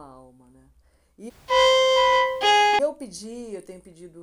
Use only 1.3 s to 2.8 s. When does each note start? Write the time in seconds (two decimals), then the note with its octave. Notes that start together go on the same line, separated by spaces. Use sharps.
1.50 C5 B5
1.97 B5
2.42 G#4